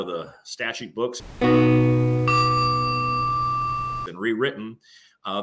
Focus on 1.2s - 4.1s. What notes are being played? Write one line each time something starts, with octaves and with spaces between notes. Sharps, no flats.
B2 B3 D#4 F#4
D6
C#6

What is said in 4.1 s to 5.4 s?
and rewritten. Uh,